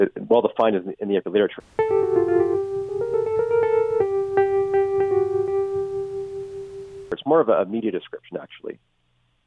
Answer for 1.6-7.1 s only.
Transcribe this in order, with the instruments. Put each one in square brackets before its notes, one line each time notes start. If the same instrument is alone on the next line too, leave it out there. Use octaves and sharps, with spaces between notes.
[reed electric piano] A4
G4
F#4
F4
F4
G4
G#4
A#4
A4
A4
A#4
A#4
A4
G4
G4
G4
G4
F#4
G4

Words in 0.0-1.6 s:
well defined as in the literature.